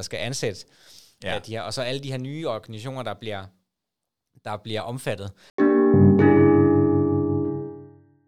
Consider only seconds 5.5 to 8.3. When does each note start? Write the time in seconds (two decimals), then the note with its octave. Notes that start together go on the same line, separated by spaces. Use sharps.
5.58 A#3 D4 G4
5.94 G2 C#3
6.19 D4 E4 G#4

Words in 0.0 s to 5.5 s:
skal ansætte Ja. ja. de her, og så alle de her nye organisationer, der bliver der bliver omfattet.